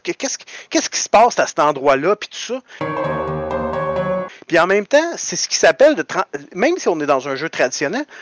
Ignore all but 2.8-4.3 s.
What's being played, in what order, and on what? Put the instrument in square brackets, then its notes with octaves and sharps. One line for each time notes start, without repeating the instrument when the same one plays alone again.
[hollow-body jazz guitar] D#3 [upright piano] C#5
[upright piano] C5
[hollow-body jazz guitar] D#2 [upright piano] C#5
[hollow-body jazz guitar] D#2
[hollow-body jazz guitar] D#2 [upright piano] C5
[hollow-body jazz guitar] D#2 [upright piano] C#5
[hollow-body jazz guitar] F#3 [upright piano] C#5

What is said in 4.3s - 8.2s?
Puis en même temps, c'est ce qui s'appelle, de même si on est dans un jeu traditionnel,